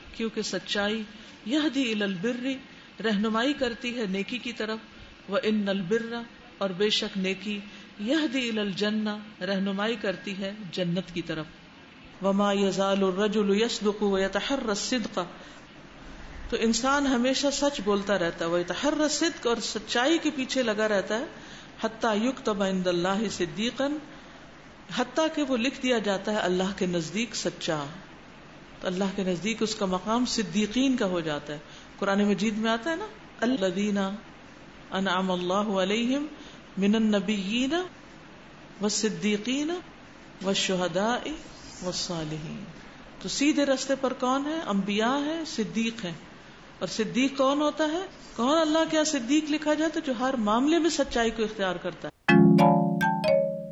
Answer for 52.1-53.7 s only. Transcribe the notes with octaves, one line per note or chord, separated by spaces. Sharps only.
D#3 F3 G#3 C#4 F4
C#5 D5 F5 G#5 A5 B5
G5 A5 G6
C#5 D#5